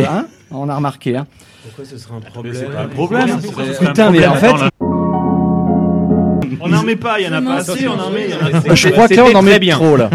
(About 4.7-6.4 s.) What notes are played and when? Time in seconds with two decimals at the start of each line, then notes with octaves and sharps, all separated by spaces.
4.81 F2 C#3 G#3 A#5
4.92 C#6
5.02 A#5
5.13 F#5
5.24 F2 C#3 G#3 F#5
5.66 F2 C#3 G#3 F5
6.10 F2 C#3 G#3 D#5